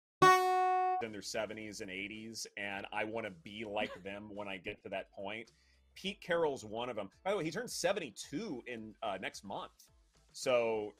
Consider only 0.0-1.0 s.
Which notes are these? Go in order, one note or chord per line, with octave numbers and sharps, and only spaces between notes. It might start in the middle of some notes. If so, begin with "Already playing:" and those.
F#4